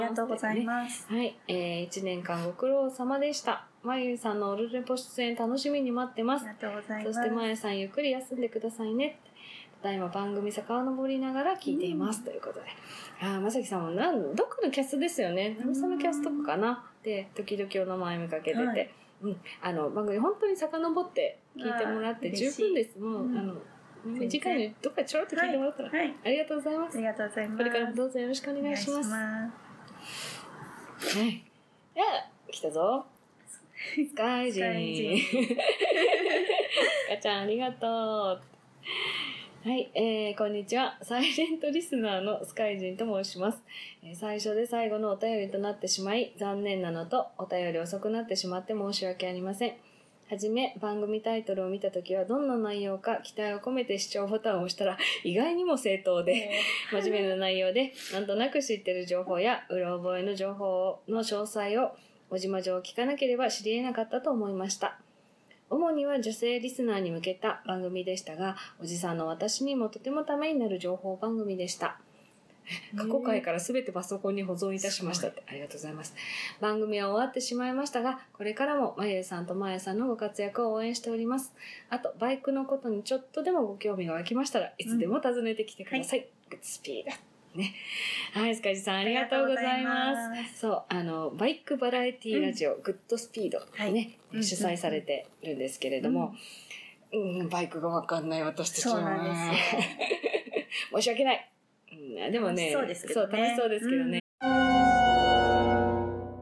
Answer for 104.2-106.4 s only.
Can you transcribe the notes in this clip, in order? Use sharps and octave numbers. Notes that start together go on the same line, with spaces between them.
F#1 B1 B3 C4 F#5
A#2